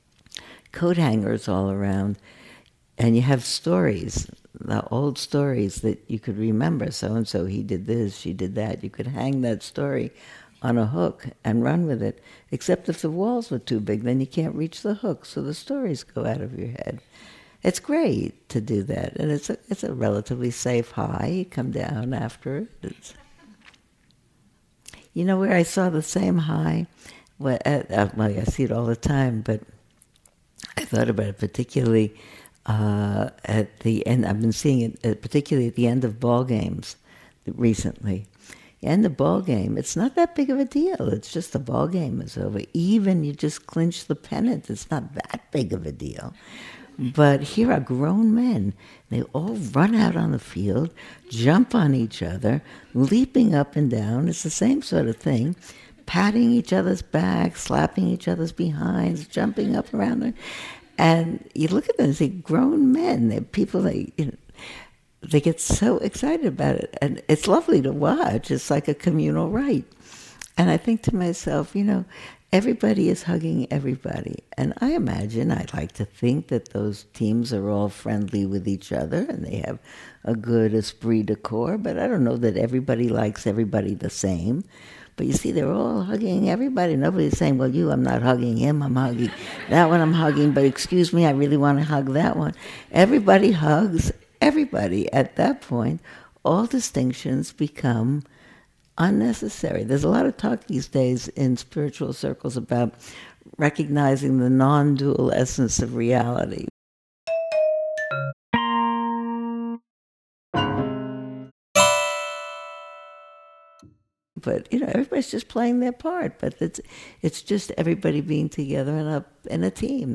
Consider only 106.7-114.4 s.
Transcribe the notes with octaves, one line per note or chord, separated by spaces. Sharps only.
E5
D#5
A6
C#3
A#3 A#5 C6
G1 C#2 G#2 B5 F#6 F7
C3 G#3
D5 E5 F#5 B5 C6